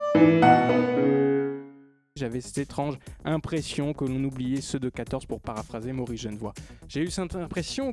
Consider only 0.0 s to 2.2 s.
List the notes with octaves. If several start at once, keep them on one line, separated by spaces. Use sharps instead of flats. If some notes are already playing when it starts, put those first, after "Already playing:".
Already playing: D5
E3
B2 F#5
B3
C#3